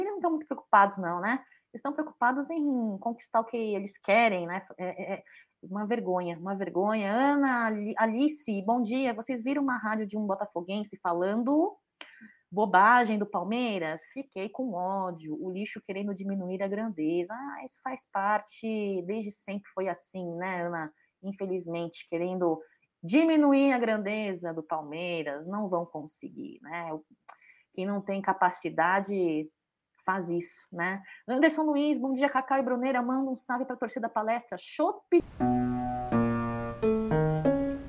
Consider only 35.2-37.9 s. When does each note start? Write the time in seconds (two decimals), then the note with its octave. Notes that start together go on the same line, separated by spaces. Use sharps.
35.40 B2
36.12 A#2
36.83 A3
37.11 D#3
37.45 C#4